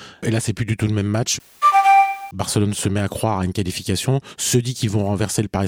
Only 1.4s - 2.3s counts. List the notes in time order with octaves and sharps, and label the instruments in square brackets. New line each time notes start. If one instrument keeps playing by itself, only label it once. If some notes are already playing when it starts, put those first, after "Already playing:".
[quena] D6
G5
G5